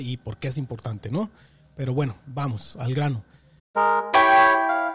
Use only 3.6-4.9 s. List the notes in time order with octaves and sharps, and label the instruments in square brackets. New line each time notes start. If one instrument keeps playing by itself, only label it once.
[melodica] G#3 A#4
[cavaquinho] E4 G5 C#6 [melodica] G4 C#5 B5
[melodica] F5